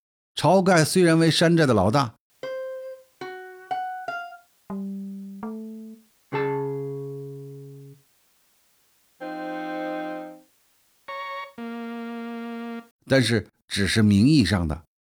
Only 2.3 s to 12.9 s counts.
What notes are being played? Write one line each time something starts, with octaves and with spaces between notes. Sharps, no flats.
C5
F#4
F#5
F5
G3
A3
C#3 G#4 A5
F3 C4 D#4
C#5 A#5 C#6
A#3